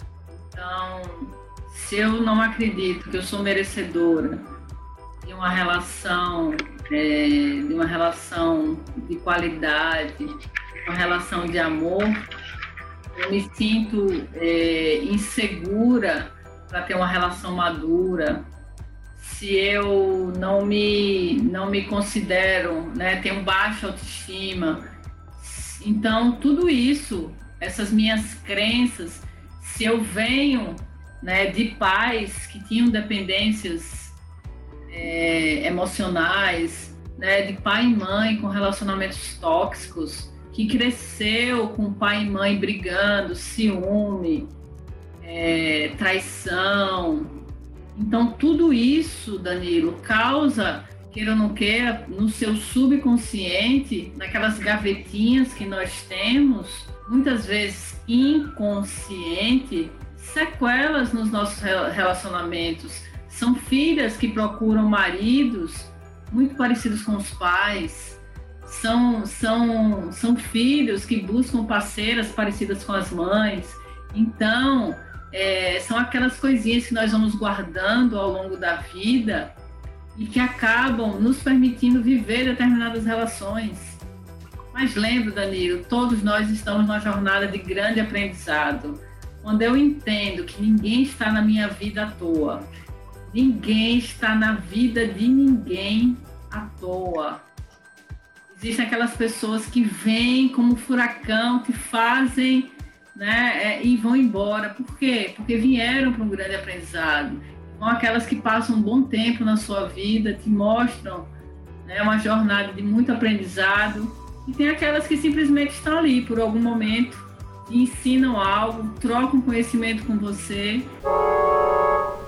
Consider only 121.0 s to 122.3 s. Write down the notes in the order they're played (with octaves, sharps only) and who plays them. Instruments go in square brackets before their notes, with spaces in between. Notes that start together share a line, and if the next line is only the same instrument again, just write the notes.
[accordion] F#3 G3 G#4 A4 C#5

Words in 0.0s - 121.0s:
Então, se eu não acredito que eu sou merecedora de uma relação, é, de uma relação de qualidade, uma relação de amor, eu me sinto é, insegura para ter uma relação madura, se eu não me não me considero, né, tenho baixa autoestima. Então, tudo isso, essas minhas crenças, se eu venho, né, de pais que tinham dependências é, emocionais, né, de pai e mãe com relacionamentos tóxicos, que cresceu com pai e mãe brigando, ciúme, é, traição, então, tudo isso, Danilo, causa, queira ou não queira, no seu subconsciente, naquelas gavetinhas que nós temos, muitas vezes inconsciente, sequelas nos nossos relacionamentos. São filhas que procuram maridos muito parecidos com os pais. São, são, são filhos que buscam parceiras parecidas com as mães. Então, é, são aquelas coisinhas que nós vamos guardando ao longo da vida e que acabam nos permitindo viver determinadas relações. Mas lembro, Danilo, todos nós estamos numa jornada de grande aprendizado. Quando eu entendo que ninguém está na minha vida à toa, ninguém está na vida de ninguém à toa. Existem aquelas pessoas que vêm como furacão, que fazem né, é, e vão embora. Por quê? Porque vieram para um grande aprendizado são aquelas que passam um bom tempo na sua vida, te mostram né, uma jornada de muito aprendizado, e tem aquelas que simplesmente estão ali por algum momento, ensinam algo, trocam conhecimento com você.